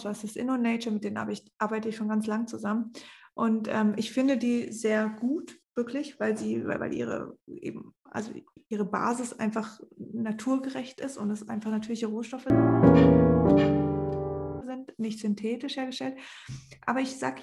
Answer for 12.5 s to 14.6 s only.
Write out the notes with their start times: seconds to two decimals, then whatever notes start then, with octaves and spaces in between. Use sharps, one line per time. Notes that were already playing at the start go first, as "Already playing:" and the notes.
Already playing: A#1 A#2 G3 C#4 E4
12.83 E2 E3 A#3 C#4
13.45 D3 G3